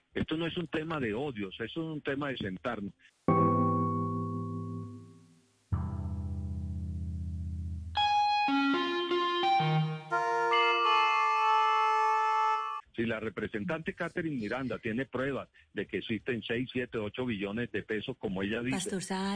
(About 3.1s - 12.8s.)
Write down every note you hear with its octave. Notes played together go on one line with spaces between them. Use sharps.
G#2 E3 B3 C4 G4 C#6
E2 G2 C3 E3
G#5
C#4
F4
F4
G5
D#3
F4 A#4
D6 C7 F#7
A4 C#6 F#7